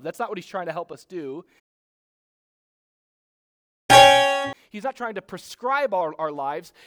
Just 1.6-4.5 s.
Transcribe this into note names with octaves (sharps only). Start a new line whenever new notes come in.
C#4 C#5 G5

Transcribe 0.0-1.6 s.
That's not what he's trying to help us do.